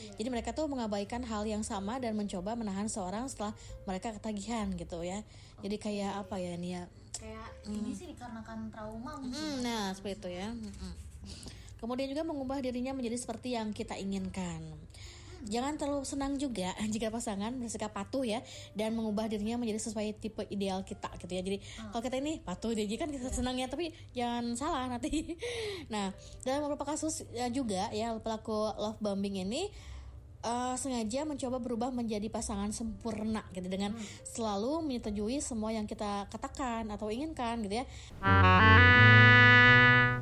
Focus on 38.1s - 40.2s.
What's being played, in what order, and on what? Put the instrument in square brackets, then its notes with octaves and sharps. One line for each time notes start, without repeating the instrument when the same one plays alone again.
[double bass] F#2 [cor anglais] G3
[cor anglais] F#3
[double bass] F#2 [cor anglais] A3
[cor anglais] B3
[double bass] A2
B2